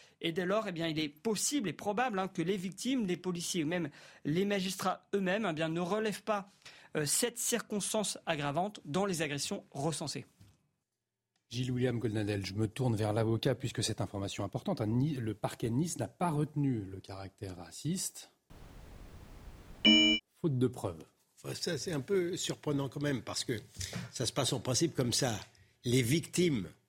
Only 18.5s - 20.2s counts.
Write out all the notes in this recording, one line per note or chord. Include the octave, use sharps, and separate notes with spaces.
A3 D#4 D7 F#7